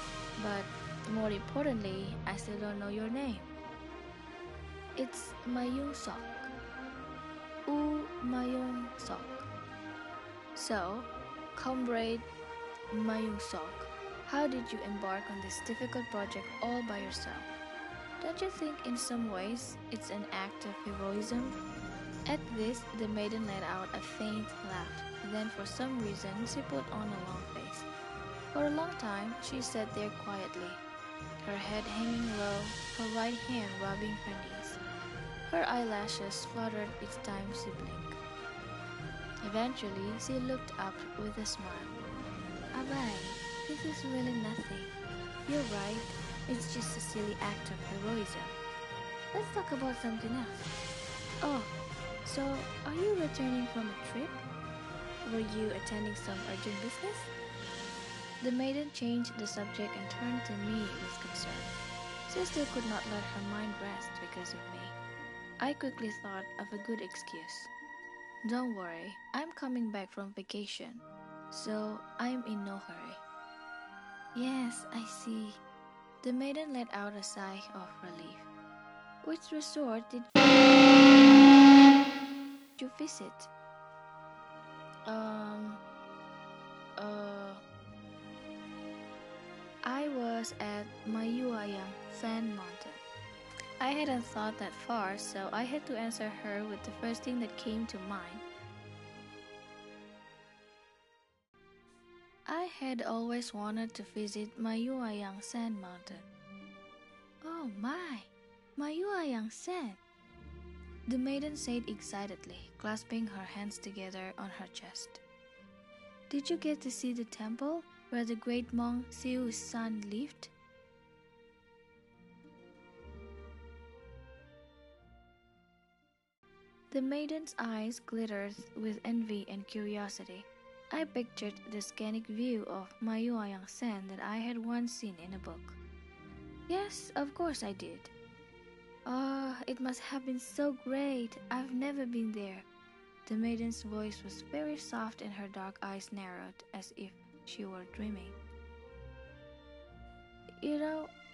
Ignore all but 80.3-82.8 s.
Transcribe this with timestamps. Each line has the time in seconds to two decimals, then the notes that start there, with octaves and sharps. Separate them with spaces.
80.36 C#4 C5